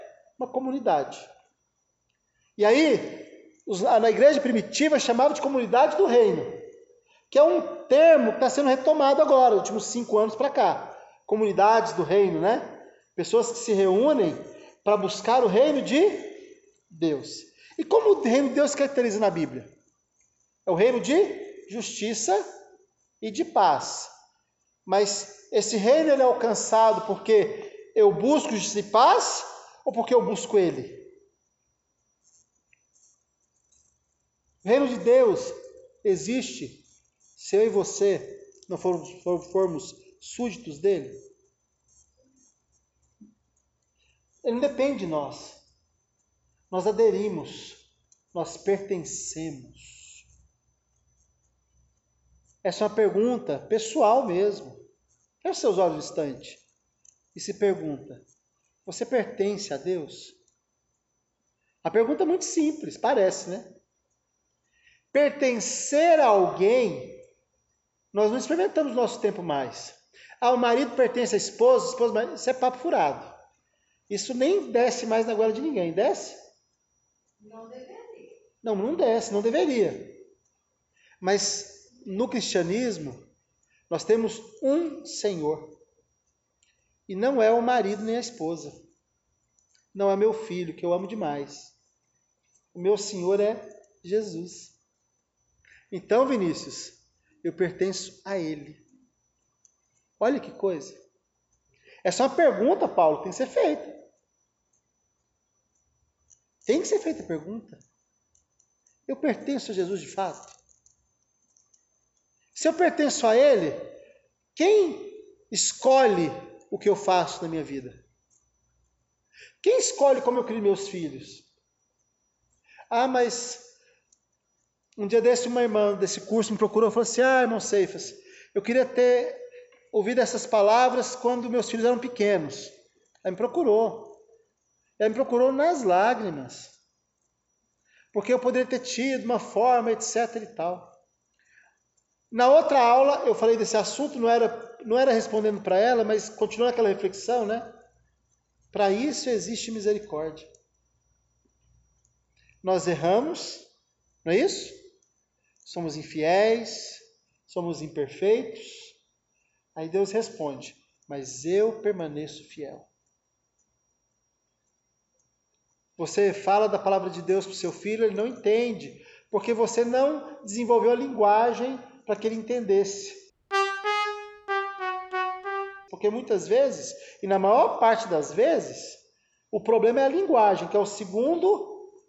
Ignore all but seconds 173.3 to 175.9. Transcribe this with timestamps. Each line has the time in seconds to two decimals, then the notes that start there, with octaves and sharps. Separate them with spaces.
173.53 G4
173.85 G#4
174.49 G4
174.80 F#4
175.13 F#4
175.45 G4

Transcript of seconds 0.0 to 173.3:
Uma comunidade. E aí, na igreja primitiva chamava de comunidade do reino, que é um termo que está sendo retomado agora, nos últimos cinco anos para cá. Comunidades do reino, né? Pessoas que se reúnem para buscar o reino de Deus. E como o reino de Deus se caracteriza na Bíblia? É o reino de justiça e de paz. Mas esse reino ele é alcançado porque eu busco justiça e paz ou porque eu busco ele? O reino de Deus existe se eu e você não formos, formos súditos dele. Ele não depende de nós. Nós aderimos, nós pertencemos. Essa é uma pergunta pessoal mesmo. Feche seus olhos um instante e se pergunta: você pertence a Deus? A pergunta é muito simples, parece, né? Pertencer a alguém, nós não experimentamos nosso tempo mais. Ah, o marido pertence à esposa, a esposa, isso é papo furado. Isso nem desce mais na goela de ninguém, desce? Não deveria. Não, não desce, não deveria. Mas no cristianismo, nós temos um Senhor. E não é o marido nem a esposa. Não é meu filho, que eu amo demais. O meu Senhor é Jesus. Então, Vinícius, eu pertenço a Ele. Olha que coisa. Essa é uma pergunta, Paulo, tem que ser feita. Tem que ser feita a pergunta. Eu pertenço a Jesus de fato? Se eu pertenço a Ele, quem escolhe o que eu faço na minha vida? Quem escolhe como eu crio meus filhos? Ah, mas um dia desse uma irmã desse curso me procurou e falou assim: Ah, irmão Ceifas, eu queria ter ouvido essas palavras quando meus filhos eram pequenos. Ela me procurou. Ela me procurou nas lágrimas. Porque eu poderia ter tido uma forma, etc e tal. Na outra aula eu falei desse assunto, não era, não era respondendo para ela, mas continuando aquela reflexão, né? Para isso existe misericórdia. Nós erramos, não é isso? Somos infiéis, somos imperfeitos. Aí Deus responde: Mas eu permaneço fiel. Você fala da palavra de Deus para o seu filho, ele não entende, porque você não desenvolveu a linguagem para que ele entendesse.